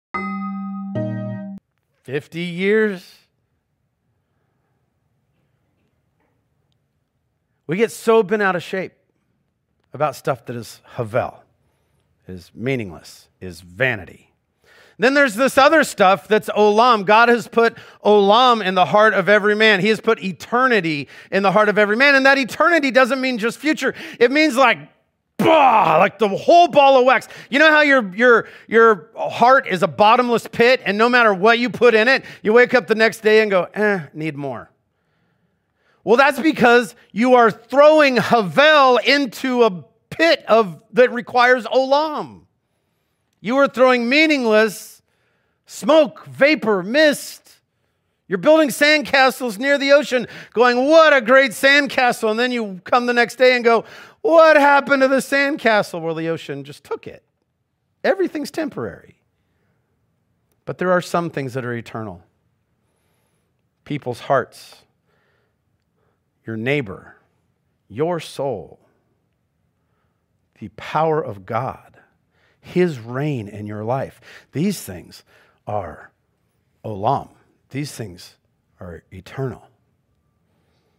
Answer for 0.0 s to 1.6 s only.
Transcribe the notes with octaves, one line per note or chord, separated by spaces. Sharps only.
G3 D#6
A#2 D#4